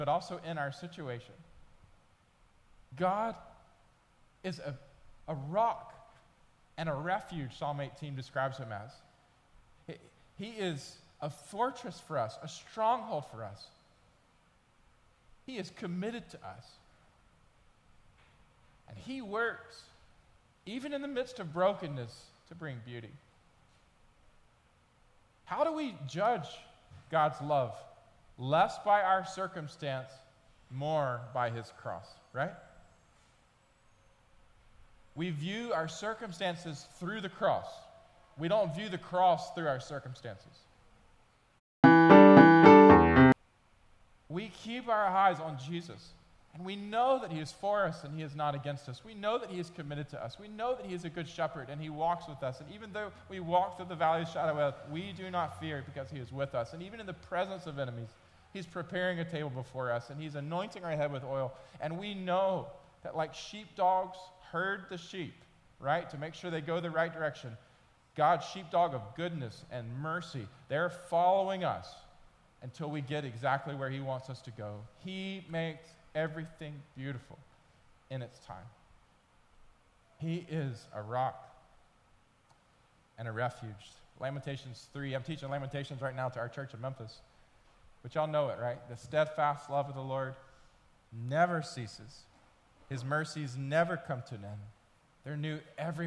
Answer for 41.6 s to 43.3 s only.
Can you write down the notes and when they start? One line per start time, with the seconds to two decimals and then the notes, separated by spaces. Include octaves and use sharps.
41.84 E3
42.10 G3 D4 A4
42.37 E3
42.63 G3 D4 A4
42.89 E2
43.16 C3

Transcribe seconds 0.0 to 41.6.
but also in our situation. God is a, a rock and a refuge, Psalm 18 describes him as. He, is a fortress for us, a stronghold for us. He is committed to us. And He works, even in the midst of brokenness, to bring beauty. How do we judge God's love? Less by our circumstance, more by his cross, right? We view our circumstances through the cross. We don't view the cross through our circumstances.